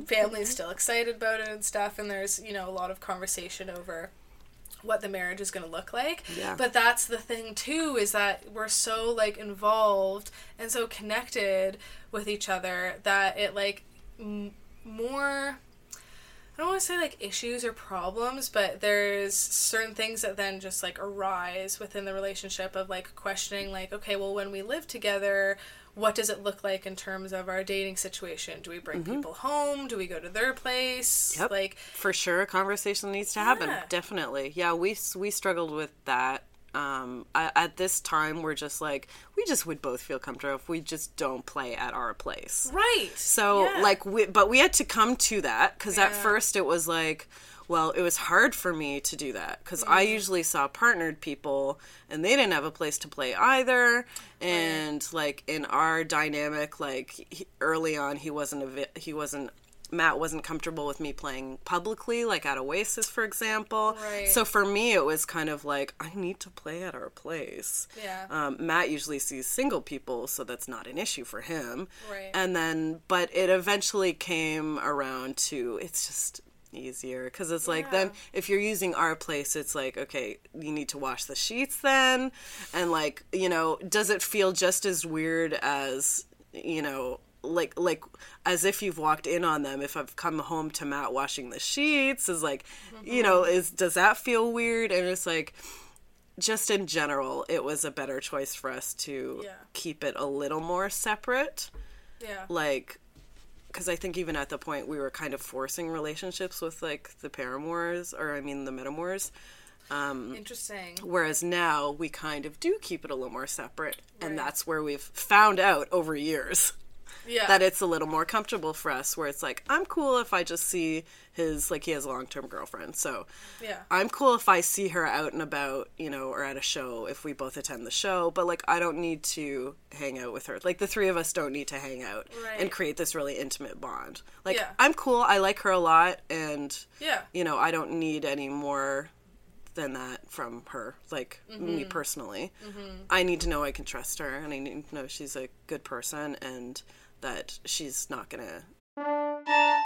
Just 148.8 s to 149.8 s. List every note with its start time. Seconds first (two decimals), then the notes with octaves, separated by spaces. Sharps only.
148.97 D4
149.47 D4 A5 A#5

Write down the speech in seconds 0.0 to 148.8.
family's still excited about it and stuff. And there's you know a lot of conversation over what the marriage is going to look like. Yeah. But that's the thing too is that we're so like involved and so connected with each other that it like m- more I don't want to say like issues or problems, but there's certain things that then just like arise within the relationship of like questioning like okay, well when we live together, what does it look like in terms of our dating situation? Do we bring people home? Do we go to their place? Mm-hmm. Yep. Like for sure a conversation needs to happen Yeah. definitely yeah we we struggled with that um I, at this time we're just like we just would both feel comfortable if we just don't play at our place right. so Yeah. like we but we had to come to that because at first it was like well it was hard for me to do that because i Mm. usually saw partnered people and they didn't have a place to play either and like in our dynamic like he, early on he wasn't a vi- he wasn't Matt wasn't comfortable with me playing publicly, like at Oasis, for example. Right. So for me, it was kind of like, I need to play at our place. Yeah. Um, Matt usually sees single people, so that's not an issue for him. Right. And then, but it eventually came around to it's just easier because it's like then if you're using our place it's like okay you need to wash the sheets then and like you know does it feel just as weird as you know like like as if you've walked in on them if i've come home to matt washing the sheets is like you know Mm-hmm. is does that feel weird and it's like just in general it was a better choice for us to Yeah. keep it a little more separate yeah. like because I think even at the point we were kind of forcing relationships with like the paramours or I mean the metamors. Um, Interesting. Whereas now we kind of do keep it a little more separate, Right. and that's where we've found out over years Yeah. that it's a little more comfortable for us. Where it's like I'm cool if I just see his like he has a long term girlfriend, so Yeah. I'm cool if I see her out and about, you know, or at a show if we both attend the show, but like I don't need to hang out with her. Like the three of us don't need to hang out Right. and create this really intimate bond. Like Yeah. I'm cool, I like her a lot and Yeah. you know, I don't need any more than that from her, like Mm-hmm. me personally. I need to know I can trust her and I need to know she's a good person and that she's not gonna,